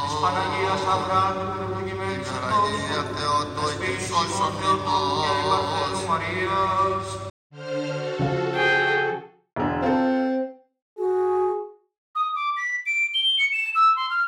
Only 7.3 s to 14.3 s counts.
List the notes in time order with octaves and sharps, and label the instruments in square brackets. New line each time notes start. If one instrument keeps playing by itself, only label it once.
[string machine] D3 C5 F6
F#4 A4
[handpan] C#3 F3 F5
[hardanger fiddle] G#4 G5
[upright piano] E1 D3
[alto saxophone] C4 [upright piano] F4 A4
[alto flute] F#4 [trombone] G#4
[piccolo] D#6
D6
B6
D7
G7
C#7
E7
E6
C6
F6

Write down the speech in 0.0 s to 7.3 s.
Της Παναγίας Αφράντου περιευλογημένης Παναγία Θεότος και σώσον Θεοτόκου και η Παρθένου ημών. Μαρίας,